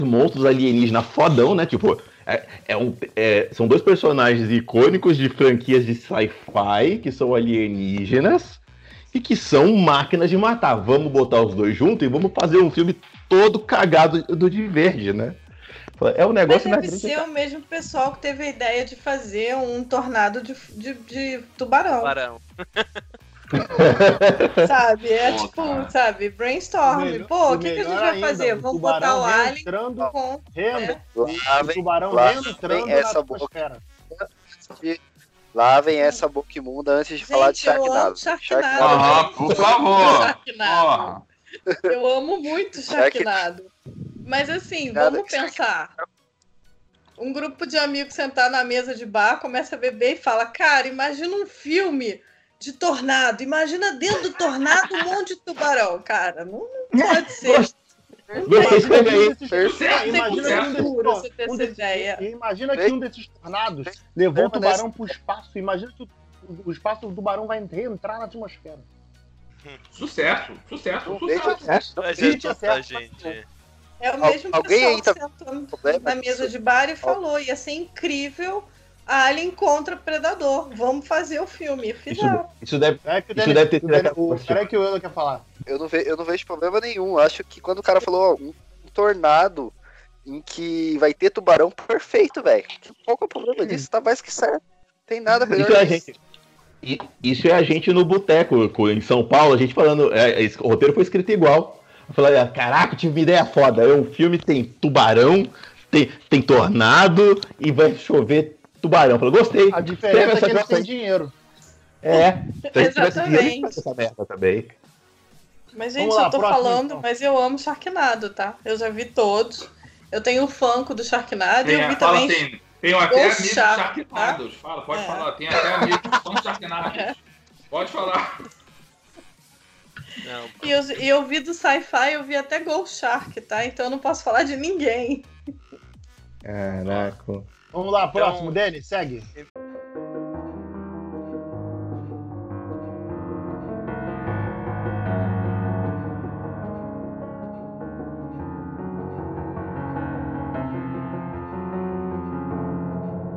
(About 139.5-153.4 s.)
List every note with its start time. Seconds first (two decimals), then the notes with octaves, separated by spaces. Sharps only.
139.56 C4
139.75 C4
139.95 D#3
140.15 D#3
140.34 E2
140.54 G3
140.74 G3
140.93 E3
141.13 D#3
141.33 D#3
141.52 G#1
141.72 G#1
141.92 D3
142.11 D3
142.31 G1
142.50 G2
142.69 D#3
142.90 G1
143.09 F2
143.29 D#3
143.48 C2
143.68 A3
143.88 C2
144.07 F3
144.27 G#1
144.47 G#1
144.67 G#1
144.86 G#1
145.06 F#2
145.25 F#2
145.44 F3
145.64 F#2
145.84 D3
146.04 D#2
146.24 D3
146.43 D#2
146.62 G#3
146.82 C#3
147.02 F3
147.22 C#4
147.41 G#3
147.60 D3
147.81 D#2
147.99 D3
148.20 C#3
148.39 F2
148.58 F2
148.78 F#3
148.98 F#1
149.18 E2
149.37 E2
149.56 F#1
149.76 C#3
149.96 D#2
150.15 D#2
150.35 C#3
150.54 C3
150.74 F3
150.94 F3
151.13 F3
151.33 F2
151.53 F#3
151.73 F#3
151.92 F2
152.11 F2
152.32 C#3
152.51 F1
152.71 F1
152.91 F#2
153.10 G1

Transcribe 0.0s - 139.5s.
monstros alienígenas fodão, né? Tipo, é, é um, é- são dois personagens icônicos de franquias de sci-fi que são alienígenas e que são máquinas de matar. Vamos botar os dois juntos e vamos fazer um filme todo cagado do de verde, né? É um Mas negócio deve inacreditável. ser o mesmo pessoal que teve a ideia de fazer um tornado de, de, de tubarão, Barão. sabe? É Pô, tipo, cara. sabe, brainstorm. melhor- Pô, o que, que a gente vai ainda, fazer? Vamos botar o alien entrando- com... Rendo. É. Lá O tubarão lá entrando vem na essa atmosfera. de Lavem essa boca imunda antes de falar de Gente, eu amo Sharknado. Sharknado. Aham, por favor. Sharknado. Porra. Eu amo muito Sharknado. Mas assim, Nada vamos pensar. Um grupo de amigos sentar na mesa de bar, começa a beber e fala: Cara, imagina um filme de tornado. Imagina dentro do tornado um monte de tubarão. Cara, não, não pode ser. Imagina que um desses, você ter essa desses- ideia. imagina que desses tornados levou o tubarão pro espaço. Imagina que o, o espaço do tubarão vai reentrar na atmosfera. Sucesso, sucesso, sucesso. Tá gente. É o Al- mesmo alguém pessoal aí tá- que sentou na mesa de bar e falou: ia ser incrível. Alien contra Predador. Vamos fazer o filme. E Isso, fizeram. isso deve. É que o Isso deve ter sido aquela. Peraí que o Euler quer falar. Eu não, ve- eu não vejo problema nenhum. Acho que quando o cara falou ó, um, um tornado em que vai ter tubarão, perfeito, velho. Qual que é o problema disso? Tá mais que certo. Tem nada melhor Isso é a que isso. gente. i- Isso é a gente no boteco co- em São Paulo, a gente falando. é, esse- o roteiro foi escrito igual. Eu falei, ah, caraca, tive uma ideia foda. Aí o filme tem tubarão, tem, tem tornado e vai chover tubarão. Eu falei, gostei. A diferença é essa que eles têm dinheiro. É, gente Exatamente. essa merda também. Mas, gente, lá, eu tô próximo, falando, então. mas eu amo Sharknado, tá? Eu já vi todos. Eu tenho o Funko do Sharknado e Tem, eu vi também. assim, tenho até Os amigos Shark- charquinados. Fala, pode É. falar. Tem até amigos que são charquinados. Pode falar. Não, E eu, e eu vi do sci-fi, eu vi até Ghost Shark, tá? Então eu não posso falar de ninguém. Caraca. Vamos lá, Então- próximo, Denis, segue.